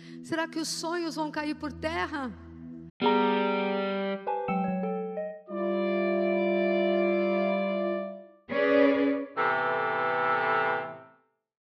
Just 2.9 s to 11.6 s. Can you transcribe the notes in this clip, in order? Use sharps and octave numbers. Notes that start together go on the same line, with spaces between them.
G3 B3 G#4 A#5
G4 B4 C5 G#5 A5
F#3 G#3 G5 E6 C#7 E7
F#3 C#5
A4 G5
D#5
G3 E4 F4 D5
C#4 G#4 B4 D5
A2 C3 E3 A3 B3 A4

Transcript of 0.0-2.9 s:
Será que os sonhos vão cair por terra?